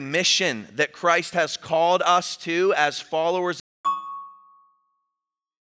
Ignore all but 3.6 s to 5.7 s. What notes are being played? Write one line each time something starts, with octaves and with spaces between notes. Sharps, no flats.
A#5 C#6 D#6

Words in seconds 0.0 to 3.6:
mission that Christ has called us to as followers